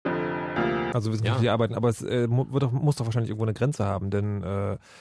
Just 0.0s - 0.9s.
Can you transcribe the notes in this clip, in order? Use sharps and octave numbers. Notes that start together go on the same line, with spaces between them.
F1 F2 D3 F3
D2 C3 F3 A#3 F4